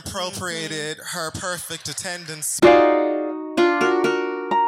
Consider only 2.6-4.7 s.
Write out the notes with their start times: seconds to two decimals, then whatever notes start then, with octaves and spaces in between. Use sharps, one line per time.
2.62 D#4 F4 F#4 G#4 D5 F5
3.57 D4 F4
3.81 F#4 A#4
4.04 F#4 A#4
4.51 A#5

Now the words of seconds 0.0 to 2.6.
appropriated mm-hmm. her perfect attendance